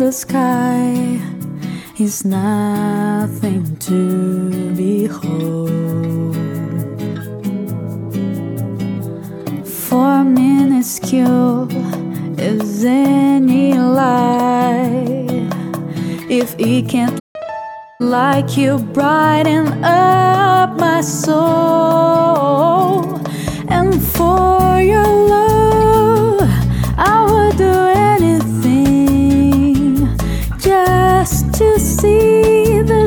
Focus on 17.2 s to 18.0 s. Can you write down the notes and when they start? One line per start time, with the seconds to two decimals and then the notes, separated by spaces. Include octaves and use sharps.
17.35 D#5
17.42 E5
17.49 A5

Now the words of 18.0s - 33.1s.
like you, brighten up my soul. And for your love, I would do anything just to see the